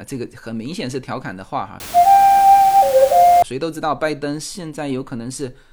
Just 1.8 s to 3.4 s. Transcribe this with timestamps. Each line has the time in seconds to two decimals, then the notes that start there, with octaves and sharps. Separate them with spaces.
1.94 F5
2.05 G5
2.82 C#5
2.92 C5
3.02 C#5
3.12 F5